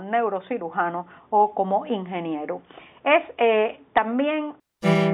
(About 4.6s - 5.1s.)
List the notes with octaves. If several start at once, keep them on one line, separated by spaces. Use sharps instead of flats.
E3 G3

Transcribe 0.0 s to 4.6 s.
neurocirujano o como ingeniero. Es eh, también